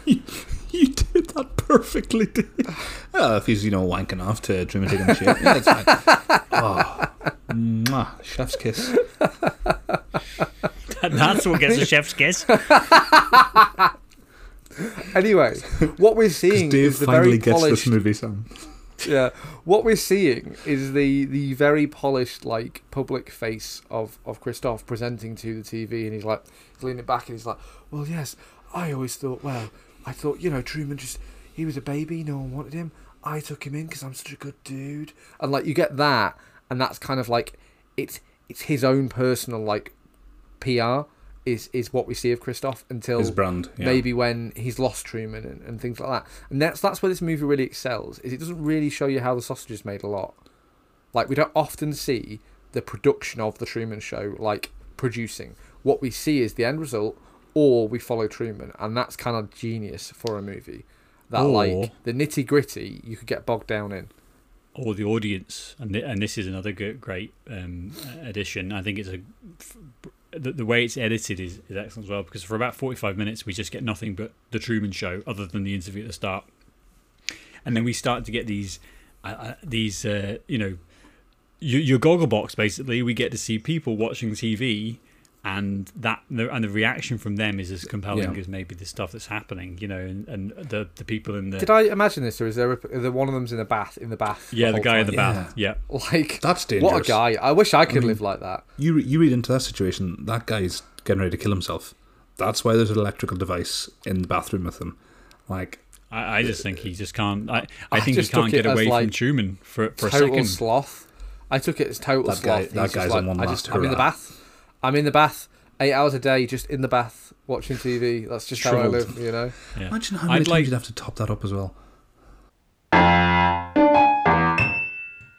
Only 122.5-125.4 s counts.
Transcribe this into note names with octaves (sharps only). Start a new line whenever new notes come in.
F2
D4
G#5
E2
E7